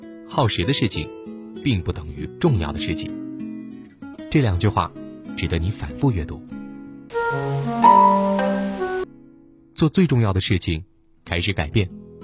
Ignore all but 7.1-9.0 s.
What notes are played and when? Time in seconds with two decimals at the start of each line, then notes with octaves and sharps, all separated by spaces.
7.13 A#4
7.32 C#3
7.63 A#3
7.82 G3 A4 A#5 B5
8.39 C4
8.79 F#4